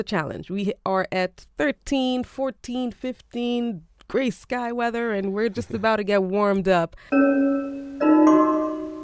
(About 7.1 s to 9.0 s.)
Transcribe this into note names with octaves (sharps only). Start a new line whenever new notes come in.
C#4 A#4 C#5
D#4 F4 A#4 D5 D#5
F#4 D#5 C6 D6